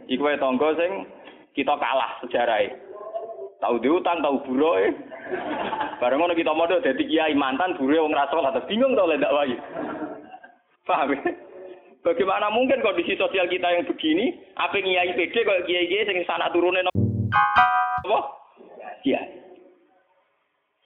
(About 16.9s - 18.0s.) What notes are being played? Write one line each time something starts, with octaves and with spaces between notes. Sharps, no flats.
G2 A#2
G#5 C6 C#6 D#6 F#6 G6
F#5 B5 D6 D#6 F6 G6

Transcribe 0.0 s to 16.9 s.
Iku ya tonggo sing kita kalah sejarah Tahu diutang, tahu buro e. Bareng ngono kita modal jadi kiai mantan buru wong ra atau bingung tau lek wae. Paham ya? Bagaimana mungkin kondisi sosial kita yang begini, apa kiai PD kalau kiai-kiai sing sana turunin